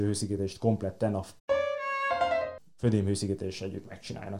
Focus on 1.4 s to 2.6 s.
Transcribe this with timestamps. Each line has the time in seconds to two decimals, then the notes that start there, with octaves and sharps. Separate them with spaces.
1.49 C#5 D5
1.80 C#5
2.10 C5 F5
2.21 F5
2.31 E5
2.41 D#5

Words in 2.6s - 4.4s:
födém hőszigetelés együtt megcsinálnak.